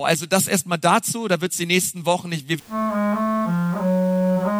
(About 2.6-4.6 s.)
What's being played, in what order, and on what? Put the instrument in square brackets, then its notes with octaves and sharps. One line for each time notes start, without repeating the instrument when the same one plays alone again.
[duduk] A3
G#3
A3
F3
G#3
F#3
F#3
G#3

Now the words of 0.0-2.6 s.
also das erstmal dazu. Da wird es die nächsten Wochen, nicht, wir